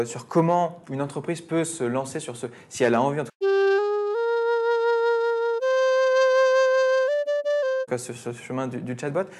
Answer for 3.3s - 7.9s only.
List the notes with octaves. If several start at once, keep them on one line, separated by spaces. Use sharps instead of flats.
G4
G#4
A#4
C5
D5
D5
D5
C5